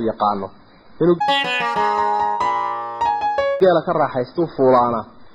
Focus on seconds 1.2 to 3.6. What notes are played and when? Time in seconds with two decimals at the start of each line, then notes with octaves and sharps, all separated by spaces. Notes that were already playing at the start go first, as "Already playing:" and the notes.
Already playing: G#5
1.28 C#4
1.44 B3
1.60 A#3
1.76 G#3 A#5
1.98 A#5
2.20 A#5
2.40 A#2 B5
3.01 A#5
3.05 G#5
3.21 G#5
3.38 C#5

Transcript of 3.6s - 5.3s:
geela ka raaxaystuu fuulaana